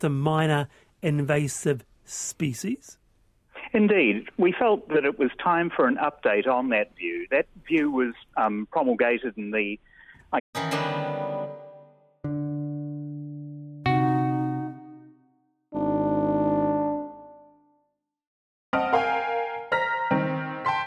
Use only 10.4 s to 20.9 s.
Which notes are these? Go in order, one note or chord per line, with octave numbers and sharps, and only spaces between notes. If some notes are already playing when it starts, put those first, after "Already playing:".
D#3 E3 C#4 D#4
D3 D#3 F#3 G3 B3 D4
D3
C3 D#4 F#4
G#1 D4
C4 D#5 F#5 A5 F6 D7
A#4 F5 G5 G#5
C5 A#5 F6 A#6 B6
D#3 C4
G5 A5 C6 B6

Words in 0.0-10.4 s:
a minor invasive species. Indeed. We felt that it was time for an update on that view. That view was um, promulgated in the, I